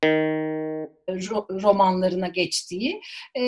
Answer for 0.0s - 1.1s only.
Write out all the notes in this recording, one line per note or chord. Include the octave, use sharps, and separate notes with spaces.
D#3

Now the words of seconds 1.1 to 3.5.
romanlarına geçtiği